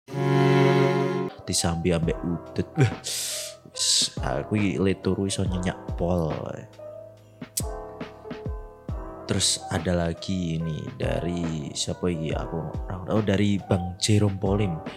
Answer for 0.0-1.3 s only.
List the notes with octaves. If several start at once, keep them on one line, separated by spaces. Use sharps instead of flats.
C#3 F#3 F4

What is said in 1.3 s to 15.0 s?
disambi ambek udut. Wah, aku le turu iso nyenyak pol. Terus ada lagi ini dari siapa ini aku oh dari Bang Jerome Polim.